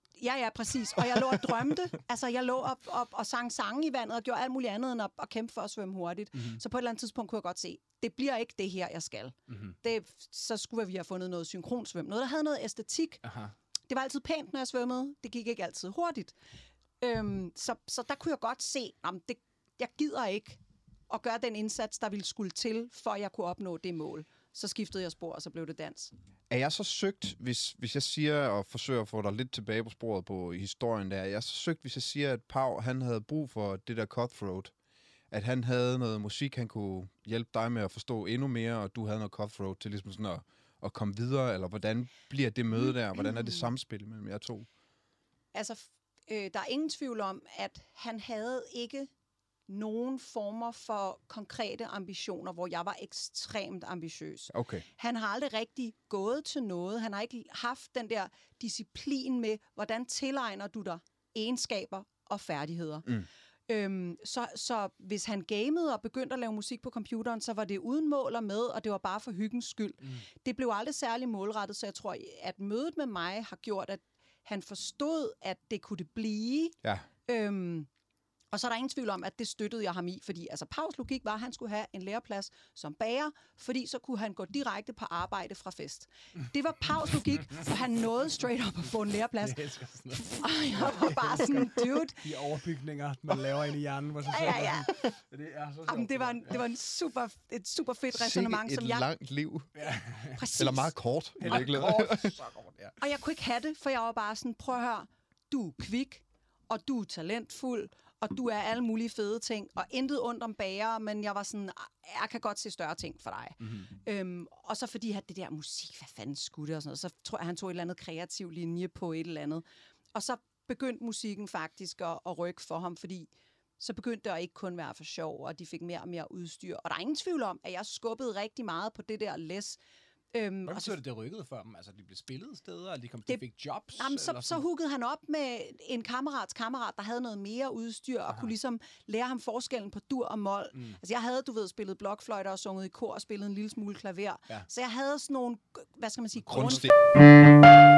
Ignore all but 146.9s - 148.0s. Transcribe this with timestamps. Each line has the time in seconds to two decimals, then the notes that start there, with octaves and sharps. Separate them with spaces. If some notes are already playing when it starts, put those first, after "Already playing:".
Already playing: D5
147.16 D3
147.63 F5